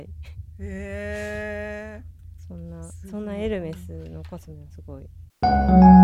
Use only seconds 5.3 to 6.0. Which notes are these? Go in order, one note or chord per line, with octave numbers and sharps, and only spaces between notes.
C#2 F#5
F#3
G#5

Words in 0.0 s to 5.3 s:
へえそんなそんなエルメスのコスメはすごい。